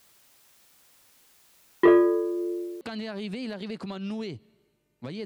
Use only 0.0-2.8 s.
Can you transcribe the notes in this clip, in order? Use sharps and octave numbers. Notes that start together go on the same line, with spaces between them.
F4 A4 D5